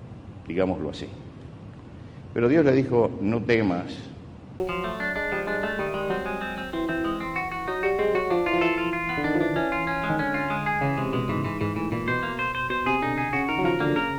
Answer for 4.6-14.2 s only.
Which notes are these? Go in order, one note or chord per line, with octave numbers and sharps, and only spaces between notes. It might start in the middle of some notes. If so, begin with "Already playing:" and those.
Already playing: F#3
F3
A3
D4
G#3 D4
F3 G3
G#3 D4
G#3 A3
D#3 G3
G3 G#3
F#3 C4
G#3
C4
C4
E3 C4
E3 C4
G#3
C4
F#4
F#4
F#3 D#4
G3 F#4
G#3 C4
F#3 F#4
F3 D4
E3 F4
F3
E3 A4
F4
F4
B3
D3
D#3 D4
F3
E3 D4
E3 C#4
F4
C#4
G#3
D#3
D3 C#4
F4
G#3
G#4
C#3 E3
C3 G#3
B2 G#3
G#2 E3
G#2 E3
G#2 E3
A2 E3
A#2 E3
B2 C5
A#3
C5
C5
B2 C5
C3 G#4
D3 D#4
G#4
C#3 F#4
D#3 A#4
F#3
F3 A#4
D3 A#3
C#3 A#4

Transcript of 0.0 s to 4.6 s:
digámoslo así. Pero Dios le dijo, no temas